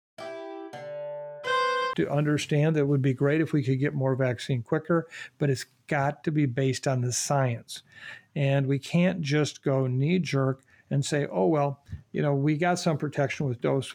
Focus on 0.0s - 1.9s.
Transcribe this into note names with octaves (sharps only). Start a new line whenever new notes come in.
E4 G4
D3
B4 C5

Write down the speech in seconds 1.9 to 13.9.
to understand that it would be great if we could get more vaccine quicker, but it's got to be based on the science. And we can't just go knee jerk and say, oh, well, you know, we got some protection with dose